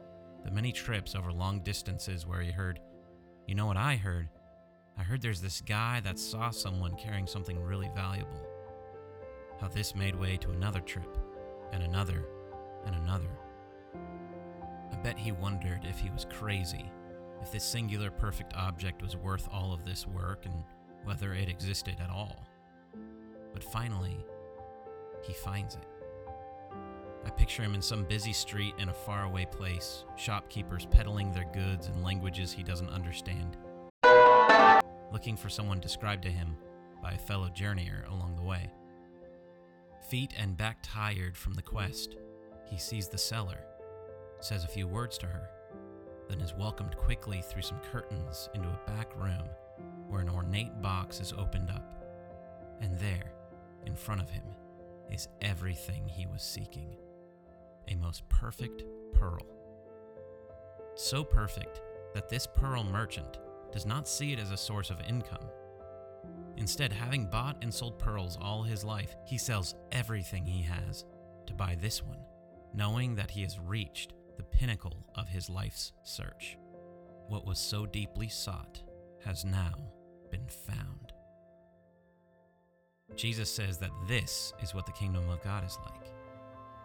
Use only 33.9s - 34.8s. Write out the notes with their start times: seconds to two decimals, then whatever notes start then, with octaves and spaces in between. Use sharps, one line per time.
34.03 B2 B4
34.26 A3
34.49 A3 A4
34.59 G4